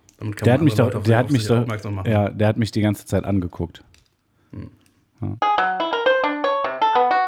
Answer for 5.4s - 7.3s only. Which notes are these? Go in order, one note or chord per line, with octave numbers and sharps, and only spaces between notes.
G#4
F#3
E4
A#4
C5
D4
C#5
C3
A4
B3
F#4